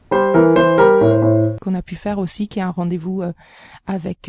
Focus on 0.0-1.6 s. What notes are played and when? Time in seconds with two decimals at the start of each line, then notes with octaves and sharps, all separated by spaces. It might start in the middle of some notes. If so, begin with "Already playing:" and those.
0.11 G3 C5
0.34 E3 A#4
0.56 E3 C5
0.78 G3 A#4
1.01 A2
1.11 C5
1.22 A2